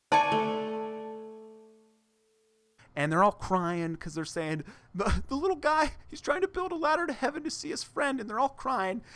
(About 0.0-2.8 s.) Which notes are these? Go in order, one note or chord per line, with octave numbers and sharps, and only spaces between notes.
C5 D5 G#5 A5 C6 C#6
A3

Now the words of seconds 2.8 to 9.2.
and they're all crying because they're saying the, the little guy he's trying to build a ladder to heaven to see his friend and they're all crying